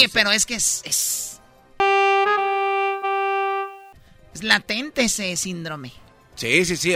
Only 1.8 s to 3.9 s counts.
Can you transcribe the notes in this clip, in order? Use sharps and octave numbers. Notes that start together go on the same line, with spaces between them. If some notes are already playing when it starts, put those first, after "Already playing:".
Already playing: G4
G#4
G4
G4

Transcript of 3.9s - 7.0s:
es latente ese síndrome. Sí, sí, sí.